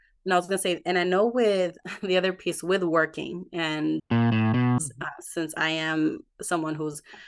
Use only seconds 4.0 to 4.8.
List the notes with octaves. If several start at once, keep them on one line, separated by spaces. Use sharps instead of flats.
A#2
A2
B2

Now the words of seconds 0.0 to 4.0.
And I was gonna say, and I know with the other piece with working, and